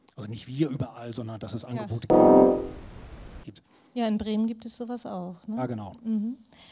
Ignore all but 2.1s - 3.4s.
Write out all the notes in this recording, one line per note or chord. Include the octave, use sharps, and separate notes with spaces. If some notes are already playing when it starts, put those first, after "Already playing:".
Already playing: F2 C3 G3 B3 D#4